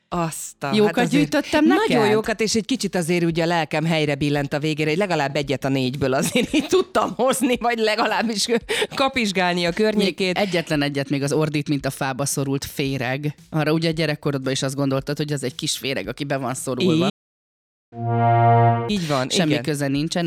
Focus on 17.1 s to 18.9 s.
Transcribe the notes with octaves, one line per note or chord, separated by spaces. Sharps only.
A#2 A#3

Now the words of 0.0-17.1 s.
Azt a, Jókat gyűjtöttem neked? Nagyon jókat, és egy kicsit azért ugye a lelkem helyre billent a végére, hogy legalább egyet a négyből azért így tudtam hozni, vagy legalábbis kapizsgálni a Még környékét. egyetlen egyet még az ordít, mint a fába szorult féreg. Arra ugye gyerekkorodban is azt gondoltad, hogy az egy kis féreg, aki be van szorulva.